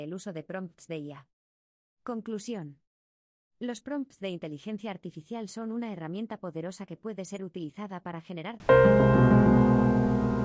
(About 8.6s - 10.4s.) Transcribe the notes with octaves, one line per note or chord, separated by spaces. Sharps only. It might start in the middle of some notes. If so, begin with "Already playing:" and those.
C2 A#4 C5
G#3
C2
B2
G#3
B2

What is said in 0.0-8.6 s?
el uso de prompts de IA. Conclusión. Los prompts de inteligencia artificial son una herramienta poderosa que puede ser utilizada para generar